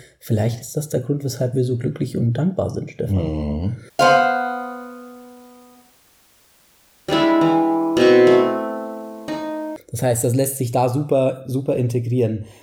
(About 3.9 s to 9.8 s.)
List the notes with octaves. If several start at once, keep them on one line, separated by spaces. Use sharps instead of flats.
B3 C5 F5
G3 G#3 D4 E4
E3
B2 C4 B4 C#6
A3
D#4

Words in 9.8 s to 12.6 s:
Das heißt, das lässt sich da super, super integrieren.